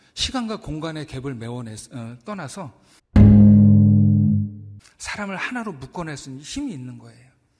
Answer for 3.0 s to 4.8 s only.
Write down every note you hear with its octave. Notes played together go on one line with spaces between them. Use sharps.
G#2 D3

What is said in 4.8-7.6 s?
사람을 하나로 묶어낼 수 있는 힘이 있는 거예요.